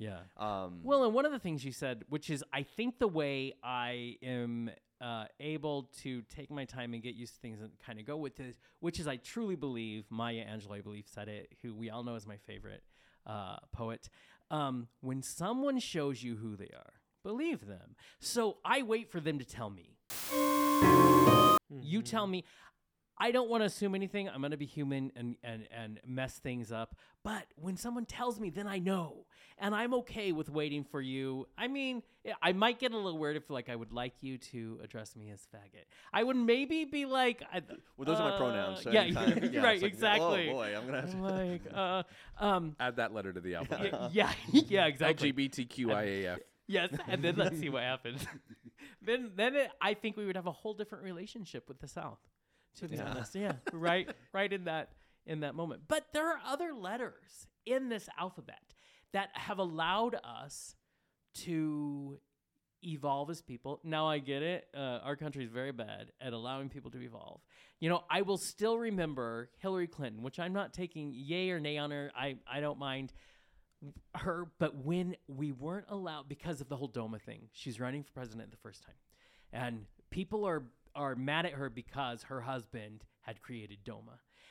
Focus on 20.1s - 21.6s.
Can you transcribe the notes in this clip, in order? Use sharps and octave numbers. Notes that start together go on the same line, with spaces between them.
D4 C5 C#6
F2 C3 F3 D#4 F#4 C6
D#5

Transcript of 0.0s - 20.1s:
Yeah. Um Well, and one of the things you said, which is I think the way I am uh, able to take my time and get used to things and kind of go with this, which is I truly believe Maya Angelou, I believe, said it, who we all know is my favorite uh, poet. Um, when someone shows you who they are, believe them. So I wait for them to tell me.